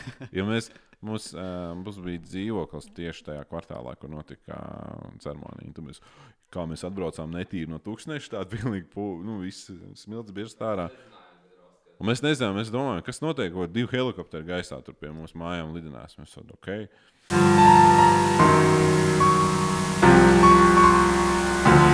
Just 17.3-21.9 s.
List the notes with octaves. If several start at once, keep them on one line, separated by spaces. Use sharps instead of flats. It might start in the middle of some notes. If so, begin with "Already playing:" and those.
Already playing: G2 D3 F3
A5
A#5
A5
A#5
F#2 D#3 F#3 C6
C#6
C2 C3 F3
C#6
C#6
C6
D2 D3 F3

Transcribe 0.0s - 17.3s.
Jo mēs, mums, mums bija dzīvoklis tieši tajā kvartālā, kur notika ceremonija. Tad Mēs, kā mēs atbraucām netīri no tūkstoša, tāda pilnīgi nu, smilts bija stārā. Un mēs nezinām, mēs domājam, kas notiek, ko divi helikopteri gaisā tur pie mums mājām lidinās. Mēs saprotam, ok.